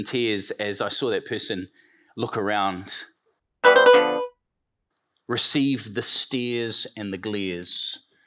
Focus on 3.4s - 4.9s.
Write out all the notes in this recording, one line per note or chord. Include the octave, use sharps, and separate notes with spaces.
E3 G3 B3 B4
C5
B4
D3 F3 B3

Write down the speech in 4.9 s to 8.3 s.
receive the stares and the glares,